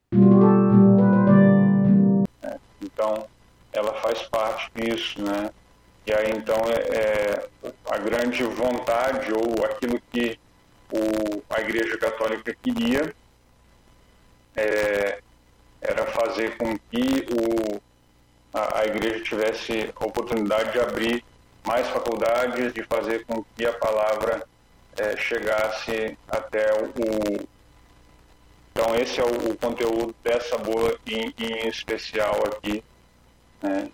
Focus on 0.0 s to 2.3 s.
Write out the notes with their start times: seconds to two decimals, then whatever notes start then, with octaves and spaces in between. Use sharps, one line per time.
0.12 B2 G3 A#3 F4
0.22 F#4
0.31 G4
0.41 A4
0.70 A#2 G3 A#3
0.98 B4
1.13 C5
1.27 D3 G3 A#3 D5
1.85 C3 E3 G3 A#3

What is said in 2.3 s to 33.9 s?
Né? Então, ela faz parte disso, né? E aí, então, é, é a grande vontade ou aquilo que o, a Igreja Católica queria é, era fazer com que o, a, a, Igreja tivesse a oportunidade de abrir mais faculdades, de fazer com que a palavra é, chegasse até o. Então, esse é o, conteúdo dessa bula em, em especial aqui. Né?